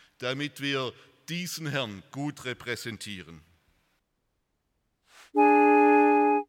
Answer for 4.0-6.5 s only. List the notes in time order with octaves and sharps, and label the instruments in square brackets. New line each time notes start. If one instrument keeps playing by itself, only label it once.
[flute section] D4 G#4 G#5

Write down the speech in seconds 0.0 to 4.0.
damit wir diesen Herrn gut repräsentieren.